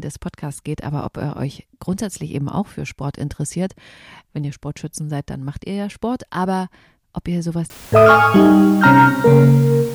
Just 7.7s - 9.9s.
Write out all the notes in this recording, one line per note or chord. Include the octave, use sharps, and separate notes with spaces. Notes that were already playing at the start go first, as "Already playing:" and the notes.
A2 A4 E5 D#6
G#5 C#6 D#6 F6
G3 D#4
C3 C#4 A#5 F6 G6
C#3 A#3 A#4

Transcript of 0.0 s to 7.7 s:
des Podcasts geht, aber ob ihr euch grundsätzlich eben auch für Sport interessiert. Wenn ihr Sportschützen seid, dann macht ihr ja Sport, aber ob ihr sowas